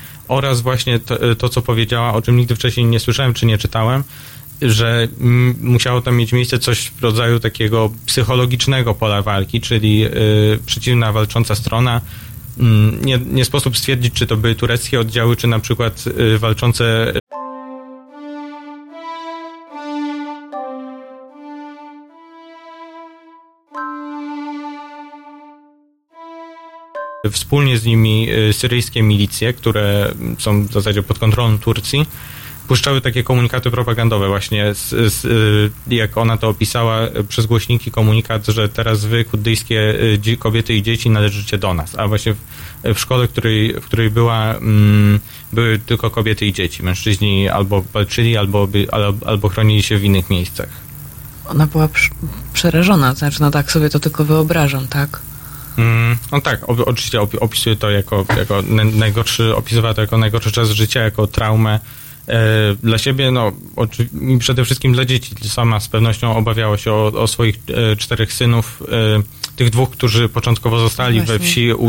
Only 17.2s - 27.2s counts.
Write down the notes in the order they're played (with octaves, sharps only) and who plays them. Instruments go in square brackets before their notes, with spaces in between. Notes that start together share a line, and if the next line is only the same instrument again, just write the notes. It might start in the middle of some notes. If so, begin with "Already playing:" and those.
[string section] C4 [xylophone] D5 A5 C6
[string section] D4
E4
D4
[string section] C4 [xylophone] D5 G5 D6
[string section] D4
E4
[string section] D4 [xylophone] D5 C6 E6 G6
[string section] E4
[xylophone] D5 C6 G6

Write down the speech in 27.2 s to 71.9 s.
wspólnie z nimi y, syryjskie milicje, które są w zasadzie pod kontrolą Turcji puszczały takie komunikaty propagandowe właśnie, z, z, jak ona to opisała, przez głośniki komunikat, że teraz wy, kurdyjskie kobiety i dzieci należycie do nas, a właśnie w, w szkole, w której, w której była, mm, były tylko kobiety i dzieci. Mężczyźni albo walczyli, albo, albo, albo chronili się w innych miejscach. Ona była przerażona, znaczy no tak sobie to tylko wyobrażam, tak? Mm, no tak, oczywiście opisuje to jako, jako najgorszy, opisywała to jako najgorszy czas życia, jako traumę e, dla siebie, no i przede wszystkim dla dzieci. Sama z pewnością obawiała się o, o swoich e, czterech synów. E, tych dwóch, którzy początkowo zostali Właśnie. we wsi,